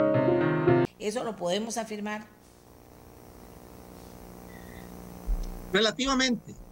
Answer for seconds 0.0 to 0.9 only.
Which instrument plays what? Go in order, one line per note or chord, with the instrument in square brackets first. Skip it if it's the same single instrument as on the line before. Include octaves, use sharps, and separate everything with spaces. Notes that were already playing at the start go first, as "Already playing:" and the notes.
Already playing: [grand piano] G#3 C#4 [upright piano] D#4
[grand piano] C3
[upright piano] F4
[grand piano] D#3
[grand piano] C3 [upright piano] F4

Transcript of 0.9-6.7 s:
¿Eso lo podemos afirmar? Relativamente,